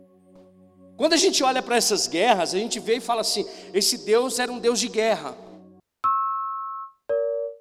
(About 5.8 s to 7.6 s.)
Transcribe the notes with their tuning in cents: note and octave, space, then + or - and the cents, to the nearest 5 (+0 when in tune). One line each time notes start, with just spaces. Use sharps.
C#6 -35 E6 -10
A#4 +0 D5 -45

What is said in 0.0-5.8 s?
Quando a gente olha para essas guerras, a gente vê e fala assim: esse Deus era um Deus de guerra.